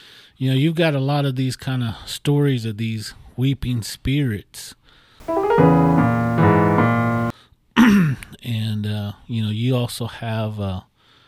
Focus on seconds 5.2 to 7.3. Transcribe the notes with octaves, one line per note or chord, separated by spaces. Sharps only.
E4
G4
G#4
A#4
E2 C#3 E3 G#4 B4
A#2
G#2 E3
A#2